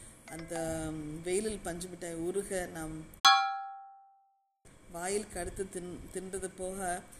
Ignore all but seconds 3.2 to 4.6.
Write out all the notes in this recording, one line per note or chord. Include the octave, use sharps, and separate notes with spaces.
G5 C#6 E6 F6 G#6